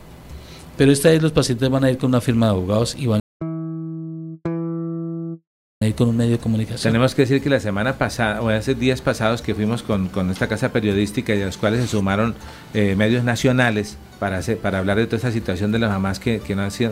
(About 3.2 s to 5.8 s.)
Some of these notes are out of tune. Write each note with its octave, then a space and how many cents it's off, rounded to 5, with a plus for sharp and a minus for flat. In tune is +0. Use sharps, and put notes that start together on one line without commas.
E3 -30
E3 +10